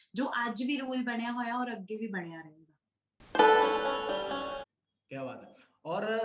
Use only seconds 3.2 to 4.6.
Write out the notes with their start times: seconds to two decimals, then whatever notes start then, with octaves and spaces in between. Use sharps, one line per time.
3.35 C5
3.39 G3 A4 B4
3.62 C#4
3.85 C#4
4.09 G3
4.31 C#4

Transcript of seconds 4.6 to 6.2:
ਕੀ ਬਾਤ ਹੈ। ਔਰ